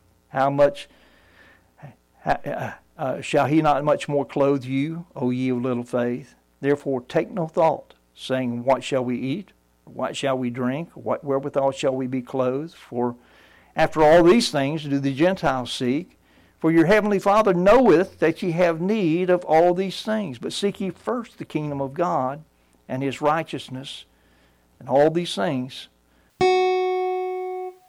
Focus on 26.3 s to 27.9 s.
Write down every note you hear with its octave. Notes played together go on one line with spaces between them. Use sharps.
F#4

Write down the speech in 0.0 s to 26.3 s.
how much uh, uh, shall he not much more clothe you, O ye of little faith? Therefore take no thought, saying, What shall we eat? What shall we drink? What wherewithal shall we be clothed? For after all these things do the Gentiles seek. For your heavenly Father knoweth that ye have need of all these things. But seek ye first the kingdom of God and his righteousness, and all these things